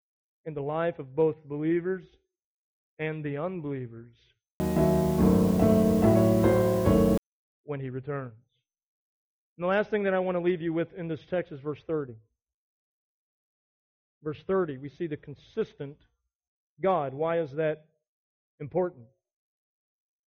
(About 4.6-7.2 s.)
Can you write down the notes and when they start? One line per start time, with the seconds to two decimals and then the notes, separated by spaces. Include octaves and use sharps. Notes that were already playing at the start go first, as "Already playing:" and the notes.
Already playing: D#2 D#3 F#3 D#5
4.76 D#2 D#3 F#3 E5
5.18 G#1 F#2 D#3 A3
5.59 G#1 F#2 D#3 A3 E5
6.02 A1 A2 F#3 E5
6.15 C#5
6.43 A1 A2 F#3 C5
6.85 F#1 F#2 D#3 A3 C#5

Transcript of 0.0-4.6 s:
in the life of both believers and the unbelievers